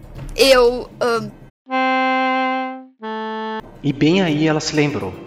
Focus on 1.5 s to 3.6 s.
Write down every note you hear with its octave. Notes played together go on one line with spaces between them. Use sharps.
C4
A3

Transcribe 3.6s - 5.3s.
E bem aí ela se lembrou.